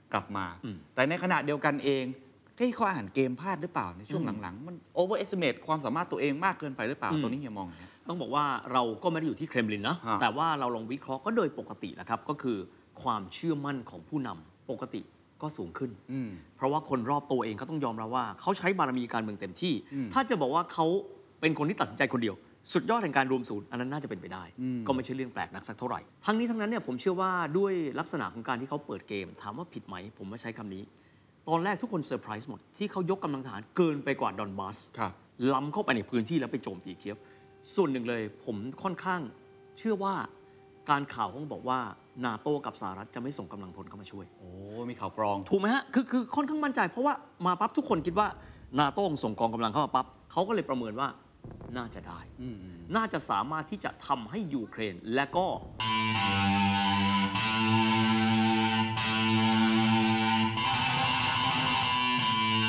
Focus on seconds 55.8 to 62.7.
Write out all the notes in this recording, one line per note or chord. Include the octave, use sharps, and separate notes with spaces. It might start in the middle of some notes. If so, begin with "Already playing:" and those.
Already playing: A2
G2
A2
A2
B2
C3
B2
C3
B2
C3
B2
C3
B2
C3
B2
C3
B2
C3
B2
C3
B2
A2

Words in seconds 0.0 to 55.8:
กลับมาอืมแต่ในขณะเดียวกันเอง ที่เขาอ่านเกมพลาดหรือเปล่าในช่วงหลังๆ มัน overestimate ความสามารถตัวเองมากเกินไปหรือเปล่าอืมตัวนี้เฮียมองไงต้องบอกว่าเราก็ไม่ได้อยู่ที่เครมลินนะฮะแต่ว่าเราลองวิเคราะห์ก็โดยปกติแหละครับก็คือ ความเชื่อมั่นของผู้นำ ปกติก็สูงขึ้นอืมเพราะว่าคนรอบตัวเองก็ต้องยอมรับว่าเขาใช้บารมีการเมืองเต็มที่อืมถ้าจะบอกว่าเขาเป็นคนที่ตัดสินใจคนเดียวสุดยอดแห่งการรวมศูนย์อันนั้นน่าจะเป็นไปได้อืมก็ไม่ใช่เรื่องแปลกนักสักเท่าไหร่ ทั้งนี้ทั้งนั้นเนี่ยผมเชื่อว่าด้วยลักษณะของการที่เขาเปิดเกม ถามว่าผิดไหม ผมไม่ใช้คำนี้ตอนแรกทุกคนเซอร์ไพรส์หมดที่เขายกกำลังทหารเกินไปกว่าดอนบัสครับล้ำเข้าไปในพื้นที่แล้วไปโจมตีเคียฟส่วนหนึ่งเลย ผมค่อนข้างเชื่อว่าการข่าวเขาบอกว่านาโต้กับสหรัฐจะไม่ส่งกำลังพลเข้ามาช่วย โอ้มีข่าวกรอง ถูกไหมฮะ คือคือค่อนข้างมั่นใจ เพราะว่ามาปั๊บทุกคนคิดว่านาโต้ส่งกองกำลังเข้ามาปั๊บเขาก็เลยประเมินว่าน่าจะได้อืมน่าจะสามารถที่จะทำให้ยูเครน และก็